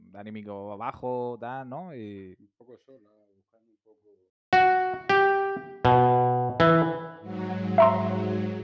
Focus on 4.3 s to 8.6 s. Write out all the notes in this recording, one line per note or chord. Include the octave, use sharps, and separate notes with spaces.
F#4
G4
B2
E3
G#2 F#3
E5 A#5 C6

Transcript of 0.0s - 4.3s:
anímico bajo, tal, ¿no? Y Un poco sola, buscando un poco.